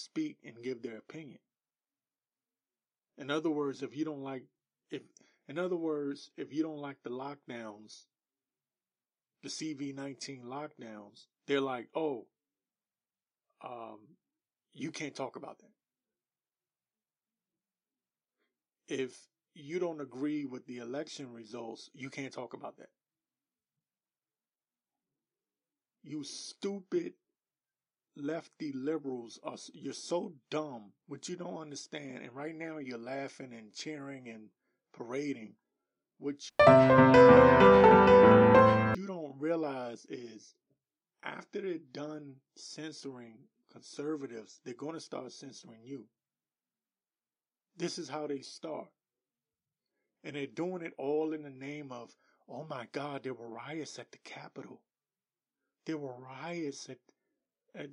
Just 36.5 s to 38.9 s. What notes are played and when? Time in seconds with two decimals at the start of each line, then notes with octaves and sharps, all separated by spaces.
36.59 D5
36.67 C3 E5
36.90 C5
36.98 C3
37.14 B4
37.29 E2
37.37 C5
37.60 G3 B4
37.84 A4
37.91 G3
38.07 B4
38.23 A2
38.31 B4
38.54 A2 C5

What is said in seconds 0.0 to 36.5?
speak and give their opinion. In other words, if you don't like, if, in other words, if you don't like the lockdowns, the CV19 lockdowns, they're like, oh, um, you can't talk about that. If you don't agree with the election results, you can't talk about that. You stupid lefty liberals are you're so dumb what you don't understand and right now you're laughing and cheering and parading what